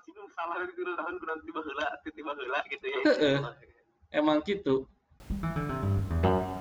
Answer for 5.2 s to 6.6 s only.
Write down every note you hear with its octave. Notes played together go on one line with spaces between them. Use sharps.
G3
E3
D3
C3
G2
F#2
E2
F#2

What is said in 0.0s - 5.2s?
salah tahun kudu tiba tiba gitu ya. Emang gitu.